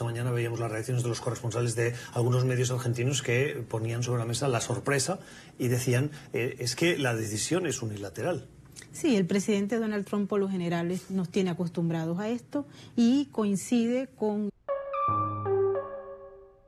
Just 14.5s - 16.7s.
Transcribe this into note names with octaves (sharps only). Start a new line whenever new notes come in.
C#5
D6
G#2
G4
C#5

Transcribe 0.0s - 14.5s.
mañana veíamos las reacciones de los corresponsales de algunos medios argentinos que ponían sobre la mesa la sorpresa y decían es que la decisión es unilateral. Sí, el presidente Donald Trump por lo general nos tiene acostumbrados a esto y coincide con